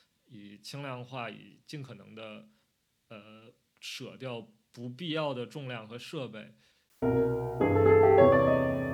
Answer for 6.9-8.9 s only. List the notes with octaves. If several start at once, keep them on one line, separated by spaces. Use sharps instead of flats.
C2 B2 A#4
G2 E3 G#4
A4
G#4
A4
G4
E2 C3 E3 C#5
D5
D#5